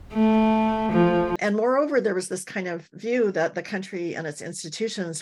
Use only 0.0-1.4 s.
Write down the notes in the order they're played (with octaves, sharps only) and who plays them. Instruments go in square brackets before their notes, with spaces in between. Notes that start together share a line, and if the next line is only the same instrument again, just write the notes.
[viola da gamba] A3
F3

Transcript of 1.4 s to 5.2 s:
and moreover, there was this kind of view that the country and its institutions